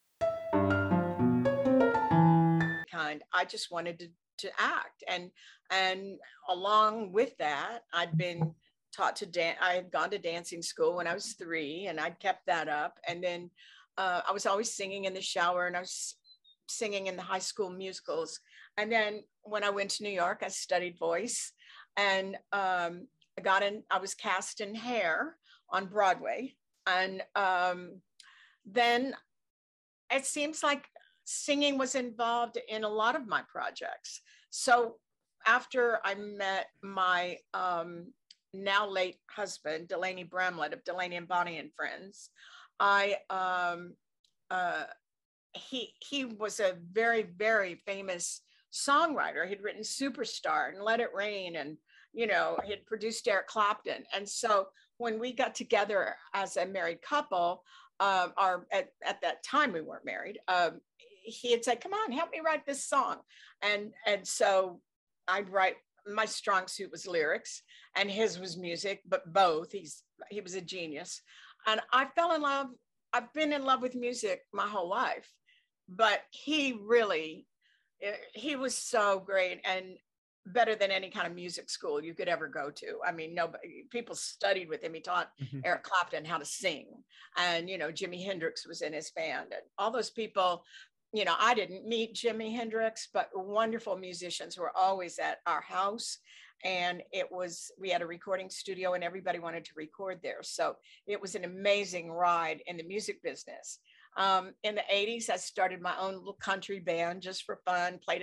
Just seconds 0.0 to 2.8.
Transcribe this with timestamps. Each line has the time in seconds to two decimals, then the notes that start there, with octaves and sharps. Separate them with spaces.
0.21 E5
0.53 G2
0.70 F6
0.91 F3
1.19 B2
1.45 C#5
1.65 C4
1.80 A#4
1.94 A5
2.11 E3
2.61 A6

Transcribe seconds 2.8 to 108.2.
kind. I just wanted to, to act. And, and along with that, I'd been taught to dance. I had gone to dancing school when I was three and I'd kept that up. And then uh, I was always singing in the shower and I was singing in the high school musicals. And then when I went to New York, I studied voice and um, I got in, I was cast in Hair on Broadway. And um, then it seems like singing was involved in a lot of my projects. So after I met my um, now late husband, Delaney Bramlett of Delaney and Bonnie and Friends, I um, uh, he he was a very very famous songwriter. He'd written Superstar and Let It Rain, and you know, he'd produced Eric Clapton. And so when we got together as a married couple, um, or at, at that time we weren't married, um, he had said, "Come on, help me write this song," and and so I'd write. My strong suit was lyrics, and his was music, but both. He's he was a genius, and I fell in love. I've been in love with music my whole life, but he really he was so great and better than any kind of music school you could ever go to. I mean, nobody people studied with him. He taught mm-hmm. Eric Clapton how to sing, and you know, Jimi Hendrix was in his band, and all those people. You know, I didn't meet Jimi Hendrix, but wonderful musicians were always at our house. And it was, we had a recording studio and everybody wanted to record there. So it was an amazing ride in the music business. Um, in the 80s, I started my own little country band just for fun, played